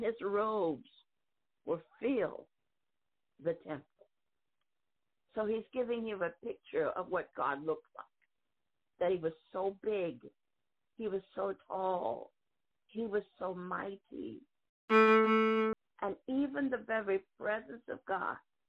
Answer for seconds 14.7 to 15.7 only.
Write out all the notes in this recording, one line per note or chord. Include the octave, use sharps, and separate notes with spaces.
A3
A3